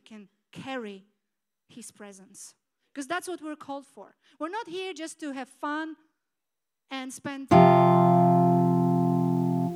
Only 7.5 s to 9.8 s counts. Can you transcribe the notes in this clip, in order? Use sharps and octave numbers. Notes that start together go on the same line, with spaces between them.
C3 F3 F4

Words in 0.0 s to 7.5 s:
can carry His presence. Because that's what we're called for. We're not here just to have fun and spend